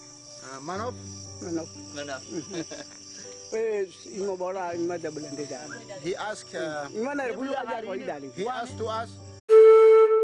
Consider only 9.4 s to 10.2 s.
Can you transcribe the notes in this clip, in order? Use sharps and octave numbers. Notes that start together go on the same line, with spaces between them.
A4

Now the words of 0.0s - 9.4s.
Ah, manop. Manok. No, no. Imo bola imo double ende ja. He asked. Uh, Imo na bulu aja ko idali. he asked to us.